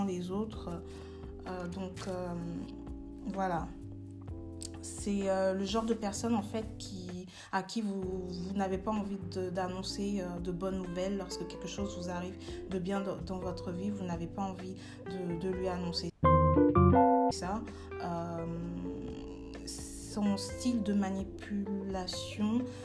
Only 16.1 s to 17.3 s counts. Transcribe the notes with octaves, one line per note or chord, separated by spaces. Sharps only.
E2 D#3 C5 C6
D4 F4 A#4 B4
F2 C#3 F#3 F4 D6
C4 B4 C#5 F5 A5